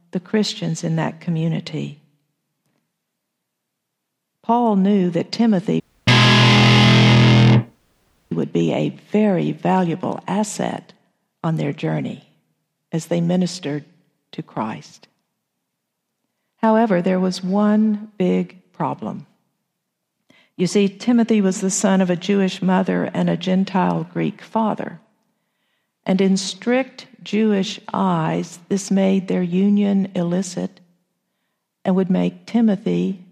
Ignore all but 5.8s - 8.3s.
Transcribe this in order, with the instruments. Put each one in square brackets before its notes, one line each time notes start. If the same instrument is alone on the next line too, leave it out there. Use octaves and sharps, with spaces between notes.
[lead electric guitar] B2 G#3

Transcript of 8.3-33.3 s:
would be a very valuable asset on their journey as they ministered to Christ. However, there was one big problem. You see, Timothy was the son of a Jewish mother and a Gentile Greek father. And in strict Jewish eyes, this made their union illicit and would make Timothy